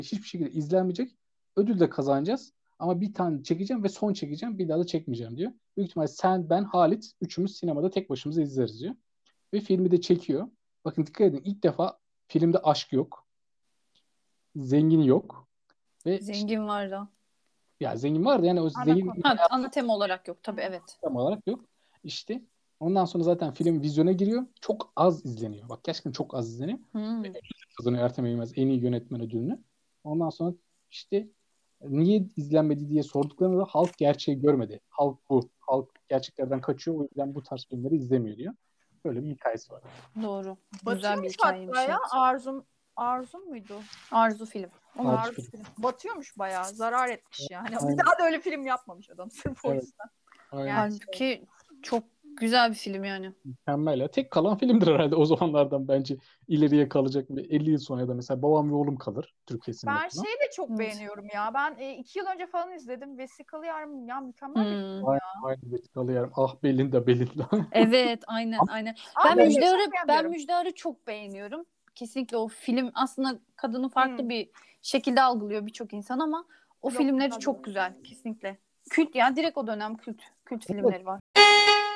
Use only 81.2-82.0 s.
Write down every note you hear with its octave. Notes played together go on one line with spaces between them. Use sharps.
G#4